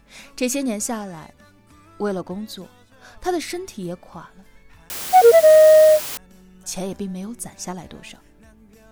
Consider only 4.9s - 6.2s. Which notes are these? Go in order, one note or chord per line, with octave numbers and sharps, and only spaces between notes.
F#5
A#4
E5
D#5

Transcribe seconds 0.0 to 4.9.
这些年下来，为了工作，他的身体也垮了，